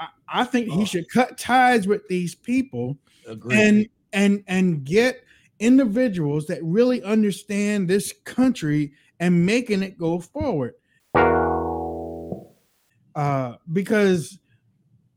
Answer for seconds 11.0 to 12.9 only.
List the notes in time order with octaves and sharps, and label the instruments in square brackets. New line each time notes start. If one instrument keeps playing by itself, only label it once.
[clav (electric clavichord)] E2 E3 F#4 A#4 F5